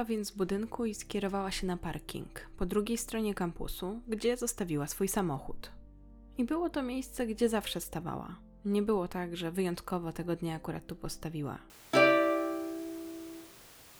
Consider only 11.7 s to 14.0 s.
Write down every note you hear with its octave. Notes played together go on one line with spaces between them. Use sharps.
E4 G4 D5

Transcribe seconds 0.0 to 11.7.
więc z budynku i skierowała się na parking po drugiej stronie kampusu, gdzie zostawiła swój samochód. I było to miejsce, gdzie zawsze stawała. Nie było tak, że wyjątkowo tego dnia akurat tu postawiła.